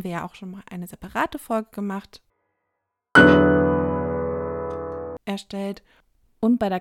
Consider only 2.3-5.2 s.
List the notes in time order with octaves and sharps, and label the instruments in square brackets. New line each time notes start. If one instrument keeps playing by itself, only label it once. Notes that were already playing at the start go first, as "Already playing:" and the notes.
[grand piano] E2 D3 F#3 B3 E4 [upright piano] F#6